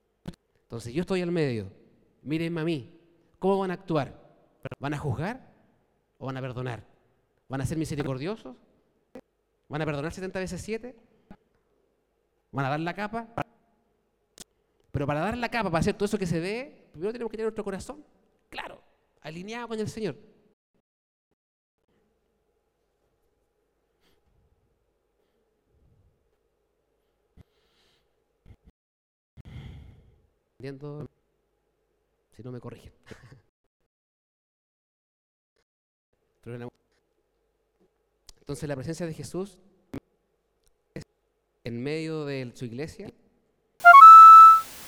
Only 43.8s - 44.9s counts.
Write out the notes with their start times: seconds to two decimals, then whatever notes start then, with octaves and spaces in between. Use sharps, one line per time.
43.85 F5
43.93 C#6
44.02 E6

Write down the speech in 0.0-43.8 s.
Entonces yo estoy al medio. Mírenme a mí. ¿Cómo van a actuar? ¿Van a juzgar o van a perdonar? ¿Van a ser misericordiosos? ¿Van a perdonar 70 veces 7? ¿Van a dar la capa? Pero para dar la capa, para hacer todo eso que se ve, primero tenemos que tener nuestro corazón claro, alineado con el Señor. Si no me corrigen. Entonces la presencia de Jesús en medio de su iglesia